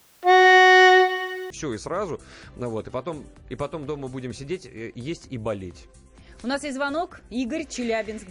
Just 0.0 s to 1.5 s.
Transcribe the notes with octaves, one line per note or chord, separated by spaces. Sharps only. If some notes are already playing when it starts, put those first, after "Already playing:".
F#4